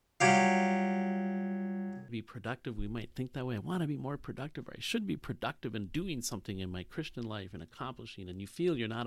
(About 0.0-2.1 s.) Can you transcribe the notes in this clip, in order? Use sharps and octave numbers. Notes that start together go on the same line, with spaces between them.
F#3 G3 F4 G4 F5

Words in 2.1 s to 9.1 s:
be productive. We might think that way. I want to be more productive, or I should be productive in doing something in my Christian life and accomplishing. And you feel you're not